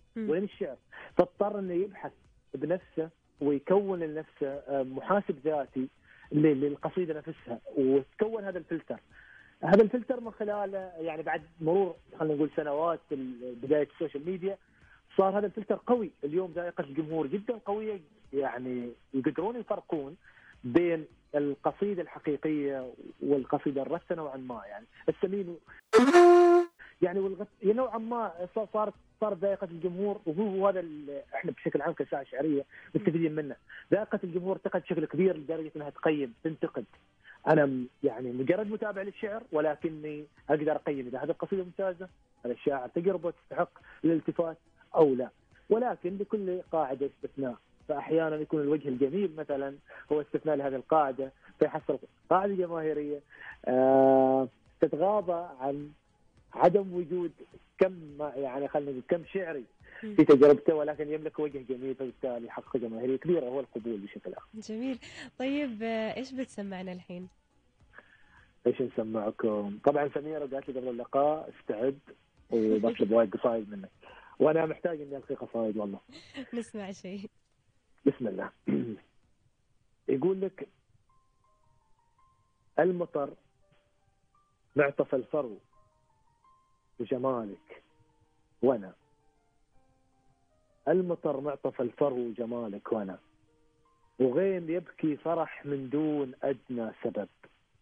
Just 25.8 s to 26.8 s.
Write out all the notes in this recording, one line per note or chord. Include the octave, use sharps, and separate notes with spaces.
A4
B3
C#4
F4